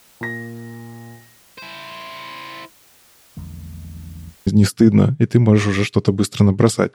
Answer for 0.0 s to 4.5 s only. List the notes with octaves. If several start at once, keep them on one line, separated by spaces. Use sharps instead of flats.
A#2 A#6
E4 C5
A#1 E2 D3 G#3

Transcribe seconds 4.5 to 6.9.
не стыдно, и ты можешь уже что-то быстро набросать.